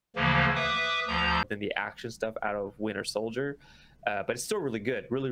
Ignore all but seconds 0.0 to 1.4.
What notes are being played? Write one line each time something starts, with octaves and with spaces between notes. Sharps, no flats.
D2 C#3 E3 F3 A#3
B4 E5 D6 D#6
D2 F3 A#5 G6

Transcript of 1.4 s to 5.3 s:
than the action stuff out of Winter Soldier. Uh, but it's still really good, really